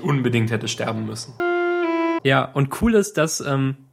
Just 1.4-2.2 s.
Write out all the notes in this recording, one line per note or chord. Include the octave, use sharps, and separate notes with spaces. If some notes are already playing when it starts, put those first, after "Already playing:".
Already playing: F4
E4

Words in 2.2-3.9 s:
Ja, und cool ist, dass ähm,